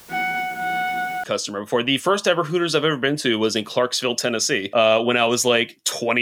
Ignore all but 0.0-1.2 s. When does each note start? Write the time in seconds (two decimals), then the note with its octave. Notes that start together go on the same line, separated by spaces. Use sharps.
0.10 F#5
0.54 F#5